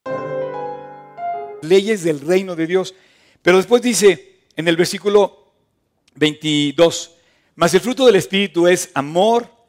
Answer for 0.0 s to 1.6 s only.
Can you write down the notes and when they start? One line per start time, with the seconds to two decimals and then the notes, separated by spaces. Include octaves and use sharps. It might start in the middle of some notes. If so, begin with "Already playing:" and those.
0.06 D3 G3 C4 C5
0.18 C5
0.41 B4
0.54 G#5
1.17 F5
1.33 G#4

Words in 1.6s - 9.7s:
leyes del reino de Dios. Pero después dice en el versículo 22, mas el fruto del Espíritu es amor,